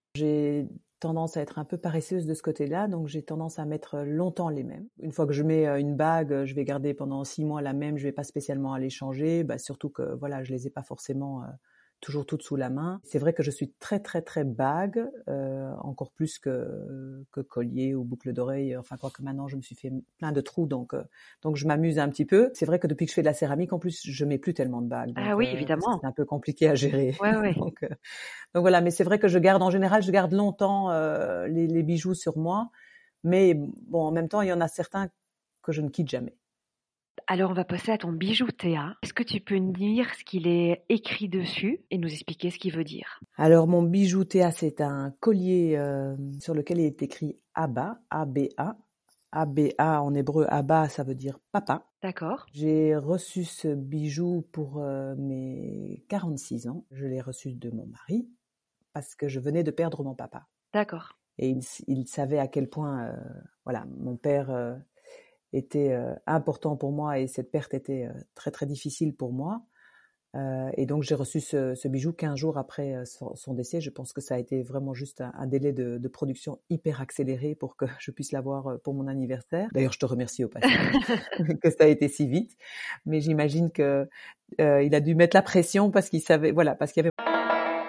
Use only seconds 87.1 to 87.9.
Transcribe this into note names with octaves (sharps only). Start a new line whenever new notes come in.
A#3
E4
A#3
E3 E4
E3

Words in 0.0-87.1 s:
J'ai tendance à être un peu paresseuse de ce côté-là, donc j'ai tendance à mettre longtemps les mêmes. Une fois que je mets euh, une bague, je vais garder pendant six mois la même, je vais pas spécialement aller changer, bah surtout que voilà, je les ai pas forcément euh, toujours toutes sous la main. C'est vrai que je suis très très très bague, euh, encore plus que que collier ou boucle d'oreille. Enfin quoi que maintenant je me suis fait plein de trous, donc euh, donc je m'amuse un petit peu. C'est vrai que depuis que je fais de la céramique, en plus je mets plus tellement de bagues. ah oui, euh, évidemment. C'est un peu compliqué à gérer. Ouais, ouais. donc, euh, donc voilà, mais c'est vrai que je garde en général, je garde longtemps les, les bijoux sur moi, mais bon en même temps il y en a certains que je ne quitte jamais. Alors on va passer à ton bijou Théa. Est-ce que tu peux nous dire ce qu'il est écrit dessus et nous expliquer ce qu'il veut dire? Alors mon bijou Théa, c'est un collier euh, sur lequel il est écrit Abba, A-B-A. A-B-A en hébreu, Abba, ça veut dire papa. D'accord. J'ai reçu ce bijou pour euh, mes 46 ans. Je l'ai reçu de mon mari parce que je venais de perdre mon papa. D'accord. Et il, il, savait à quel point, euh, voilà, mon père était euh, important pour moi et cette perte était euh, très très difficile pour moi. Euh, et donc j'ai reçu ce, ce, bijou 15 jours après son, son, décès. Je pense que ça a été vraiment juste un, un délai de, de, production hyper accéléré pour que je puisse l'avoir pour mon anniversaire. D'ailleurs, je te remercie au passage que ça a été si vite. Mais j'imagine que euh, il a dû mettre la pression parce qu'il savait, voilà, parce qu'il y avait